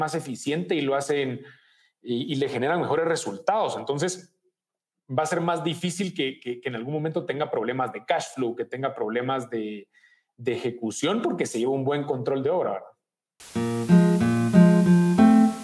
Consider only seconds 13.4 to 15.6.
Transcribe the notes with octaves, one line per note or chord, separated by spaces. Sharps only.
A#2
F3 G#3
A#2
F3 G#3
F3
A3 C4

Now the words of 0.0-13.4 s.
más eficiente y lo hacen y, le generan mejores resultados. Entonces, va a ser más difícil que, en algún momento tenga problemas de cash flow, que tenga problemas de, ejecución porque se lleva un buen control de obra.